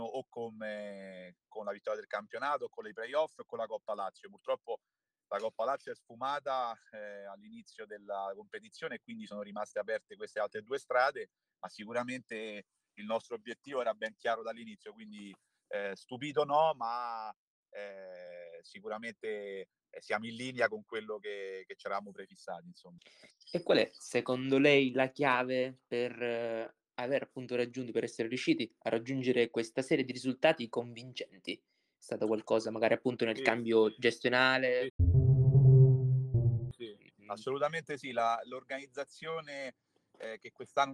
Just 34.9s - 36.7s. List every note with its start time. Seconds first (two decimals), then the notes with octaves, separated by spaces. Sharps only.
34.99 F2
35.14 C3
35.28 C3
35.44 C3
35.54 C#3
35.64 C3
36.34 A#2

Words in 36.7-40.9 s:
Sì, sì. Mm. Assolutamente sì, La, l'organizzazione eh, che quest'anno